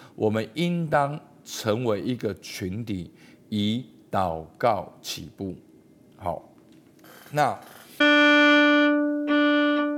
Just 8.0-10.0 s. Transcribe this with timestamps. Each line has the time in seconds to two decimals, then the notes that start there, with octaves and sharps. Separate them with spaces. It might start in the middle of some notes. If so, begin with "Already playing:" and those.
Already playing: D4
9.28 D4